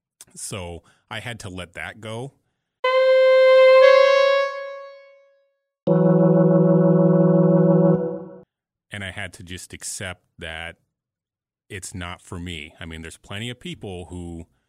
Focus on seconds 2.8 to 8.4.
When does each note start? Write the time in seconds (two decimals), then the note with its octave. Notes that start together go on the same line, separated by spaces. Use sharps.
2.85 C5
3.82 C#5
5.87 E3 F#3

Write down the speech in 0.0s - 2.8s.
so I had to let that go